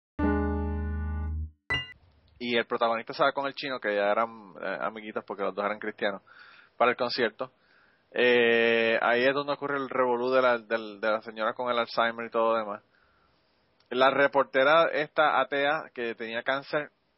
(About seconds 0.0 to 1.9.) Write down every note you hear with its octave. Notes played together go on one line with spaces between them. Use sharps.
D#2 G#3 D4
B6 F7